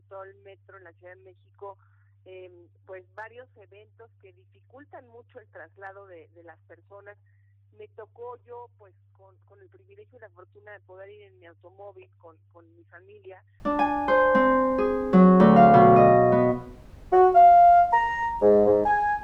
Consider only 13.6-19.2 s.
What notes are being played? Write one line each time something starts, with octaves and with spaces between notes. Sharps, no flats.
D4
G#5
C5
C4
G#4
F#3
D2
F5
B2
D#5
B3
F#4
F5
A#5
G#2
G#2
G#5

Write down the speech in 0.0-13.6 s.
todo el metro en la Ciudad de México, eh, pues varios eventos que dificultan mucho el traslado de, de las personas. Me tocó yo, pues con, con, el privilegio y la fortuna de poder ir en mi automóvil con, con mi familia,